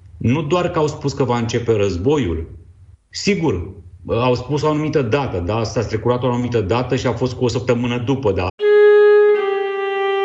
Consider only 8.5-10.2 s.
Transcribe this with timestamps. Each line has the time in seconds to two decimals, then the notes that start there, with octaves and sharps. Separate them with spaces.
8.60 G#4
9.37 G4